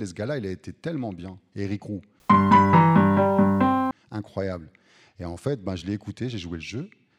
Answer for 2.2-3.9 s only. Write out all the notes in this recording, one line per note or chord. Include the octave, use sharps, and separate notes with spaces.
G2 C6
G2 B5
E3 A#5
G2
G3
G2
C4